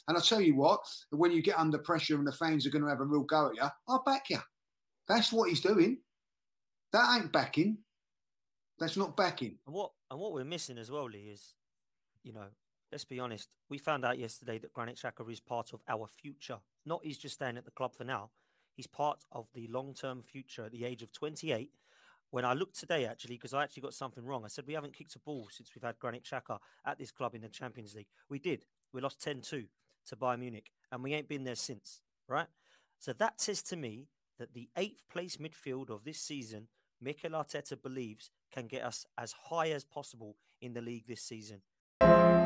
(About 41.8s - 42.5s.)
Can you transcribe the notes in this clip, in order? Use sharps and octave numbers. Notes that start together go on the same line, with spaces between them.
F3 G#3 C4 E5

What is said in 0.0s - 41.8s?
And I'll tell you what, when you get under pressure and the fans are going to have a real go at you, I'll back you. That's what he's doing. That ain't backing. That's not backing. And what and what we're missing as well, Lee, is you know, let's be honest. We found out yesterday that Granit Xhaka is part of our future. Not he's just staying at the club for now. He's part of the long-term future at the age of 28. When I looked today, actually, because I actually got something wrong, I said we haven't kicked a ball since we've had Granit Xhaka at this club in the Champions League. We did. We lost 10-2 to Bayern Munich, and we ain't been there since, right? So that says to me that the eighth place midfield of this season, Mikel Arteta believes can get us as high as possible in the league this season